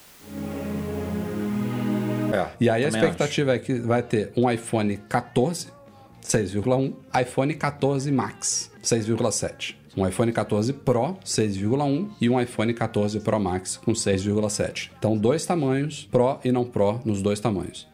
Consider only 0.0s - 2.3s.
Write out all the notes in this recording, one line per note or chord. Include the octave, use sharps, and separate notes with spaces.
F2 D#3 G#3 C#4
F2 C#3 G#3
G#2 F3 G#3
B2 G#3 B3 D#4 G#4
B2 G#3 D#4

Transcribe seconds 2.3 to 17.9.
É, e aí a expectativa é que vai ter um iPhone 14 6,1, iPhone 14 Max 6,7. Um iPhone 14 Pro 6,1 e um iPhone 14 Pro Max com 6,7. Então, dois tamanhos, Pro e não Pro nos dois tamanhos.